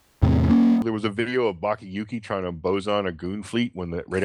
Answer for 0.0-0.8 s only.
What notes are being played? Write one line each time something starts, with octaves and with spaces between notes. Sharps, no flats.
E2 A2 C3
A#3 C#4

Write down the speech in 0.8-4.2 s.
There was a video of Bakayuki trying to boson a goon fleet when the right